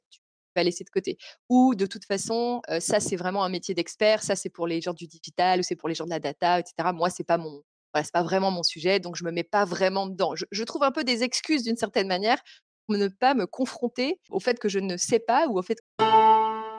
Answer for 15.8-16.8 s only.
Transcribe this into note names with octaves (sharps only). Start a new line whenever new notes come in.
A3 A4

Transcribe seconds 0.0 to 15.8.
Tu vas laisser de côté. Ou, de toute façon, euh, ça, c'est vraiment un métier d'expert. Ça, c'est pour les gens du digital ou c'est pour les gens de la data, etc. Moi, c'est pas mon, voilà, c'est pas vraiment mon sujet. Donc, je me mets pas vraiment dedans. Je, je trouve un peu des excuses d'une certaine manière pour ne pas me confronter au fait que je ne sais pas ou au fait